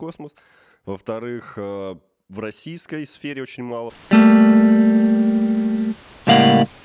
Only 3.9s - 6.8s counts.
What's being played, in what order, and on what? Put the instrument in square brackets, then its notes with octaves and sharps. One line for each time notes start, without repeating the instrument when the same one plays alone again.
[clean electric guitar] G3 A3 A#3
C#2 A2 G3 A#3 F5 F#5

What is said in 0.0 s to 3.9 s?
космос, во-вторых, э, в российской сфере очень мало